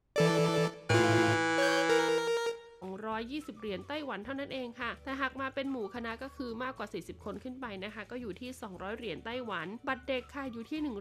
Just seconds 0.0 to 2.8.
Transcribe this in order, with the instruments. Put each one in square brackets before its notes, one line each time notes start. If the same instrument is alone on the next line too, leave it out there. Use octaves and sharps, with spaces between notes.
[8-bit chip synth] E3 A4 D5
[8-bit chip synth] A2 F4 [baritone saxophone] E3
[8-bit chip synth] C#5 G6
A#4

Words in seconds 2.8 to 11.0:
220 เหรียญไต้หวันเท่านั้นเองค่ะ แต่หากมาเป็นหมู่คณะก็คือมากกว่า 40 คนขึ้นไปนะคะ ก็อยู่ที่ 200 เหรียญไต้หวัน บัตรเด็กค่ะอยู่ที่